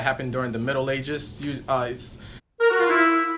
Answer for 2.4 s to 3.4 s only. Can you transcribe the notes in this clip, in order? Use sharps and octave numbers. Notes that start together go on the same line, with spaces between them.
A#4
F#4
F4
E4